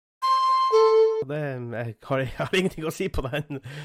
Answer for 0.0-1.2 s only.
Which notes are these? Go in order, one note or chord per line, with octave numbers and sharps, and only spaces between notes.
C6
A4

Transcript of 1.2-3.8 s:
det jeg har, jeg har ingenting å si på den.